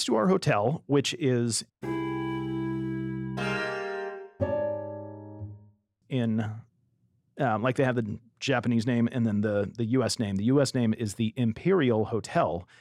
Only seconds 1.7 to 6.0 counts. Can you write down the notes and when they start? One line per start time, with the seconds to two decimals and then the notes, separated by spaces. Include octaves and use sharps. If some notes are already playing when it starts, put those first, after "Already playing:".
1.83 C2 E4 G4 G#4
3.37 G3 G#3 A#3
4.40 G#2 G4 C#5 D5 A5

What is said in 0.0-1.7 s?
to our hotel, which is